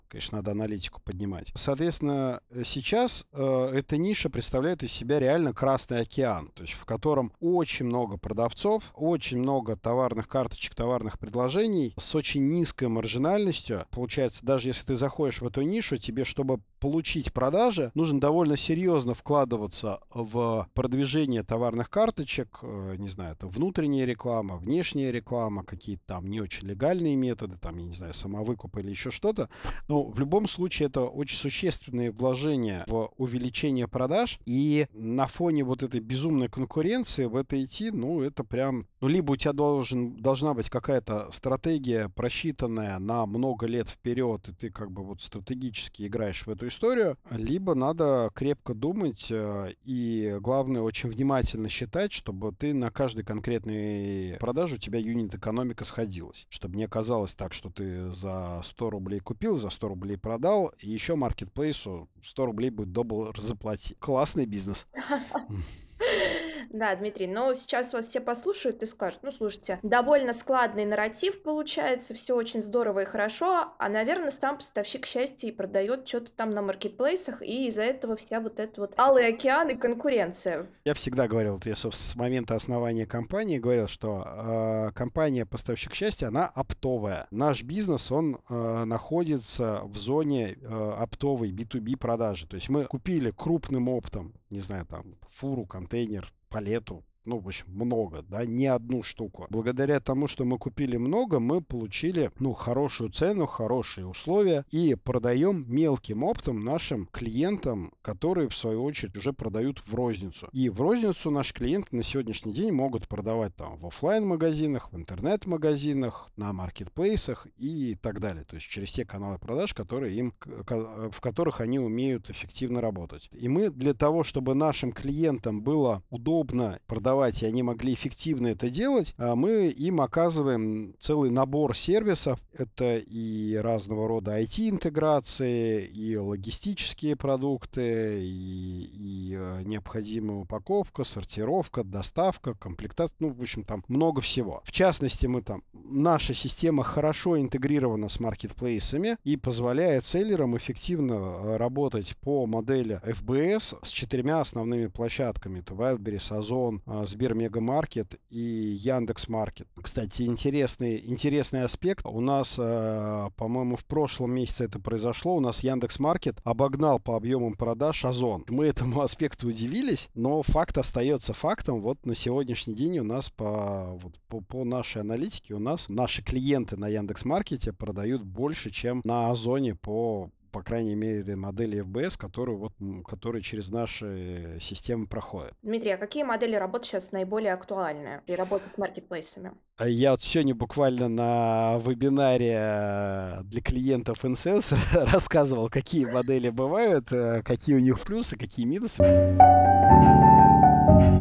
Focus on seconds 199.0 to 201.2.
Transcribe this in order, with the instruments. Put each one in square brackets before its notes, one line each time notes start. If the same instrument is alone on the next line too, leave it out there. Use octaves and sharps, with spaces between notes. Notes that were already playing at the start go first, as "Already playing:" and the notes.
Already playing: [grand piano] F#2 F#3 D5
F#5
G5
G5
D2 C3 F#3 A5
G5
A5
G5
F#5
F#1 F#2 F#3 D#5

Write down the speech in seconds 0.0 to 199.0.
Конечно, надо аналитику поднимать. Соответственно, сейчас э, эта ниша представляет из себя реально Красный океан. То есть, в котором очень много продавцов, очень много товарных карточек, товарных предложений с очень низкой маржинальностью. Получается, даже если ты заходишь в эту нишу, тебе, чтобы получить продажи, нужно довольно серьезно вкладываться в продвижение товарных карточек. Э, не знаю, это внутренняя реклама, внешняя реклама какие-то там не очень легальные методы, там, я не знаю, самовыкуп или еще что-то. Но в любом случае это очень существенные вложения в увеличение продаж. И на фоне вот этой безумной конкуренции в это идти, ну, это прям... Ну, либо у тебя должен, должна быть какая-то стратегия, просчитанная на много лет вперед, и ты как бы вот стратегически играешь в эту историю, либо надо крепко думать э, и, главное, очень внимательно считать, чтобы ты на каждой конкретной продаже у тебя юнит юнит экономика сходилась. Чтобы не оказалось так, что ты за 100 рублей купил, за 100 рублей продал, и еще маркетплейсу 100 рублей будет добл заплати. Классный бизнес. Да, Дмитрий, но сейчас вас все послушают и скажут, ну, слушайте, довольно складный нарратив получается, все очень здорово и хорошо, а, наверное, сам поставщик счастья и продает что-то там на маркетплейсах, и из-за этого вся вот эта вот алый океан и конкуренция. Я всегда говорил, я, собственно, с момента основания компании говорил, что э, компания поставщик счастья, она оптовая. Наш бизнес, он э, находится в зоне э, оптовой B2B продажи. То есть мы купили крупным оптом, не знаю, там, фуру, контейнер, Palheto ну, в общем, много, да, не одну штуку. Благодаря тому, что мы купили много, мы получили, ну, хорошую цену, хорошие условия и продаем мелким оптом нашим клиентам, которые, в свою очередь, уже продают в розницу. И в розницу наши клиенты на сегодняшний день могут продавать там в офлайн магазинах в интернет-магазинах, на маркетплейсах и так далее. То есть через те каналы продаж, которые им, в которых они умеют эффективно работать. И мы для того, чтобы нашим клиентам было удобно продавать продавать, и они могли эффективно это делать, а мы им оказываем целый набор сервисов. Это и разного рода IT-интеграции, и логистические продукты, и, и э, необходимая упаковка, сортировка, доставка, комплектация, ну, в общем, там много всего. В частности, мы там, наша система хорошо интегрирована с маркетплейсами и позволяет селлерам эффективно э, работать по модели FBS с четырьмя основными площадками. Это Wildberries, Озон, Сбермегамаркет и Яндекс Маркет. Кстати, интересный, интересный аспект. У нас, э, по-моему, в прошлом месяце это произошло. У нас Яндекс Маркет обогнал по объемам продаж Озон. Мы этому аспекту удивились, но факт остается фактом. Вот на сегодняшний день у нас по, вот, по, по нашей аналитике у нас наши клиенты на Яндекс Маркете продают больше, чем на Озоне по по крайней мере, модели FBS, которые, вот, которые через наши системы проходят. Дмитрий, а какие модели работы сейчас наиболее актуальны при работе с маркетплейсами? А я вот сегодня буквально на вебинаре э, для клиентов NSS рассказывал, какие модели бывают, э, какие у них плюсы, какие минусы.